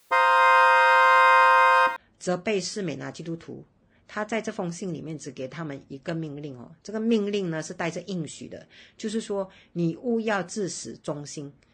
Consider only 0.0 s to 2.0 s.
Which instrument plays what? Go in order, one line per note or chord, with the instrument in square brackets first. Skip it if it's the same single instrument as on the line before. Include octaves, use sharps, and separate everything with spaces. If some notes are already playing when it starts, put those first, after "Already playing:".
[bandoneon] C5 F5 A#5 C6 D#6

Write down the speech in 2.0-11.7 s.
责备士美拿基督徒。他在这封信里面只给他们一个命令哦，这个命令呢是带着应许的，就是说你勿要至死忠心，